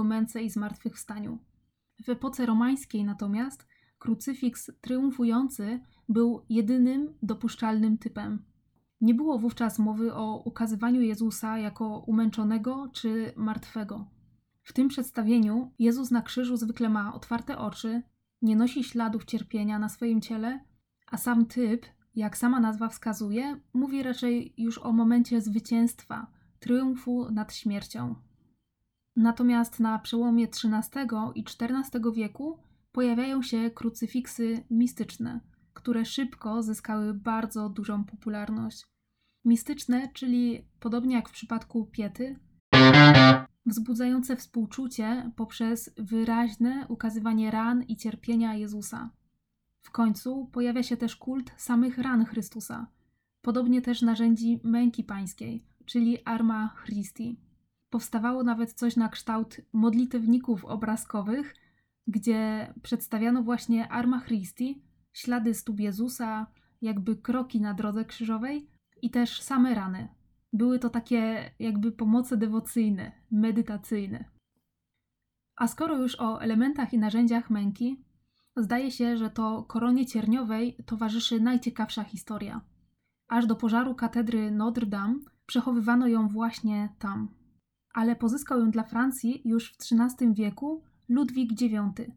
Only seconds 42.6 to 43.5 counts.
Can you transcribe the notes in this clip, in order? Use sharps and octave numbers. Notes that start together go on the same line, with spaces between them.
C3
D3
C3